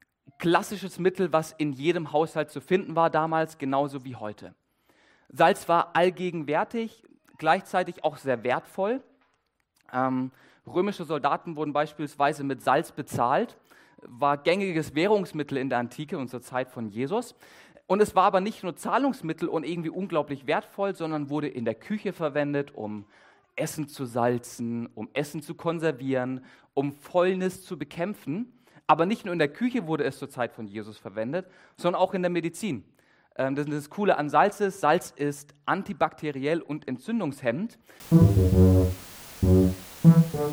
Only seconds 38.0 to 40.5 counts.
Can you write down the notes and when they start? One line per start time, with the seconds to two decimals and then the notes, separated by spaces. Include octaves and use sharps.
38.11 E3
38.21 G2
38.36 F#2
38.52 F#2
39.42 F#2
40.04 E3
40.33 D3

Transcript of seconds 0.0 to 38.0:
klassisches Mittel, was in jedem Haushalt zu finden war damals, genauso wie heute. Salz war allgegenwärtig, gleichzeitig auch sehr wertvoll. Ähm, römische Soldaten wurden beispielsweise mit Salz bezahlt war gängiges Währungsmittel in der Antike und zur Zeit von Jesus. Und es war aber nicht nur Zahlungsmittel und irgendwie unglaublich wertvoll, sondern wurde in der Küche verwendet, um Essen zu salzen, um Essen zu konservieren, um Fäulnis zu bekämpfen. Aber nicht nur in der Küche wurde es zur Zeit von Jesus verwendet, sondern auch in der Medizin. Ähm, das ist das Coole an Salz ist, Salz ist antibakteriell und entzündungshemmend